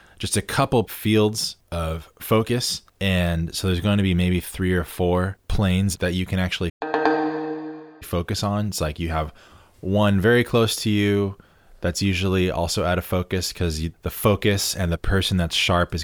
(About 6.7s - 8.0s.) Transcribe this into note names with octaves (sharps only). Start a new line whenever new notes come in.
D#3
D#3
D#3